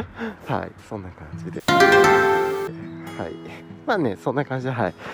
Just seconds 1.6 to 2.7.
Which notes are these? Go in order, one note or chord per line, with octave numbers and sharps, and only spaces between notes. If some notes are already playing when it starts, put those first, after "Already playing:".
F4
G4
C5
A4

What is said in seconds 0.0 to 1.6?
はいそんな感じで。